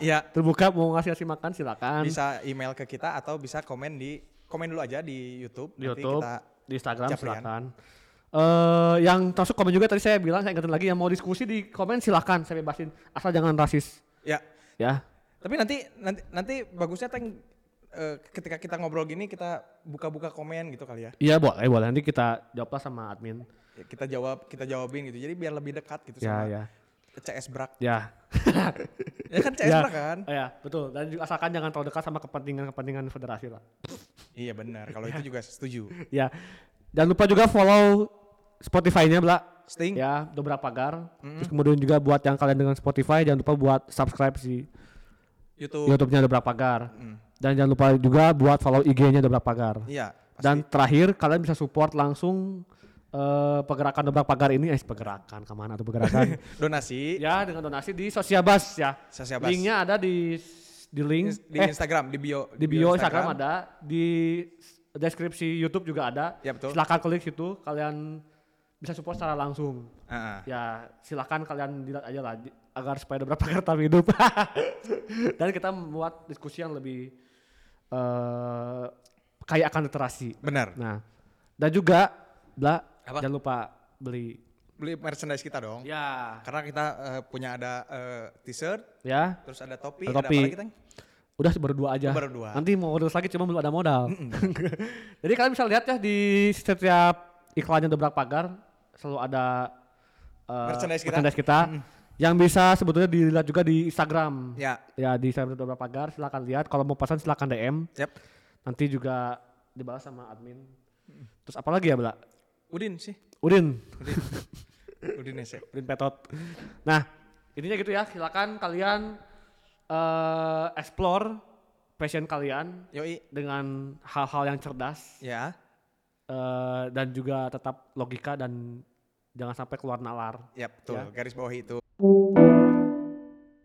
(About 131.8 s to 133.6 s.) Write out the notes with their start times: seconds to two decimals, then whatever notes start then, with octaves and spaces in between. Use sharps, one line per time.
132.02 G3
132.36 E3 B3 D4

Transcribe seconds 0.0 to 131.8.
Iya. Terbuka mau ngasih ngasih makan silakan. Bisa email ke kita atau bisa komen di komen dulu aja di YouTube. di Nanti YouTube, kita di Instagram caprian. silakan. Eh yang termasuk komen juga tadi saya bilang saya ingetin lagi yang mau diskusi di komen silakan saya bebasin asal jangan rasis ya. ya. Tapi nanti nanti nanti bagusnya teng eh, ketika kita ngobrol gini kita buka-buka komen gitu kali ya. Iya boleh boleh nanti kita jawablah sama admin. Ya, Kita jawab kita jawabin gitu. Jadi biar lebih dekat gitu Ya sama ya. CS Brak. Ya. Ya kan CS ya. Brak kan? Ya betul dan juga asalkan jangan terlalu dekat sama kepentingan-kepentingan federasi lah. Iya benar. Kalau itu juga setuju. Ya. Jangan lupa juga follow Spotify-nya, Bla. Sting. Ya, Dobra Pagar. Terus kemudian juga buat yang kalian dengan Spotify jangan lupa buat subscribe si YouTube. YouTube-nya Dobra Pagar. Dan jangan lupa juga buat follow IG-nya Dobra Pagar. Iya. pasti. Dan terakhir kalian bisa support langsung eh, pergerakan Dobra Pagar ini, eh pergerakan ke mana tuh pergerakan? donasi ya dengan donasi di Sosiabas ya. Sosiabas. Linknya ada di di link di eh, Instagram di bio di bio Instagram ada, di deskripsi YouTube juga ada. Ya, betul. Silakan klik situ, kalian bisa support secara langsung. Ah, ah. Ya silakan kalian dilihat aja lah agar supaya ada berapa kata hidup. Dan kita membuat diskusi yang lebih eh kaya akan literasi. Benar. Nah, dan juga Bla, Apa? jangan lupa beli. Beli merchandise kita dong. Ya, Karena kita eh, punya ada eh, t-shirt, ya. terus ada topi, Ada ada, topi. apa lagi, Teng? Udah baru dua aja. Baru dua. Nanti mau terus lagi cuma belum ada modal. Jadi kalian bisa lihat ya di setiap iklannya Dobrak Pagar selalu ada eh, Merchandise kita. merchandise kita yang bisa sebetulnya dilihat juga di Instagram. Ya. Ya di Instagram Dobrak Pagar silakan lihat. Kalau mau pesan silakan DM. Siap. Nanti juga dibalas sama admin. Terus apa lagi ya, Bla? Udin sih. Udin. Udin. Udin ya, sih. Udin Petot. Nah, intinya gitu ya. Silakan kalian eh explore passion kalian Yoi. dengan hal-hal yang cerdas Ya. eh, dan juga tetap logika dan jangan sampai keluar nalar. Ya betul. Ya. Garis bawah itu.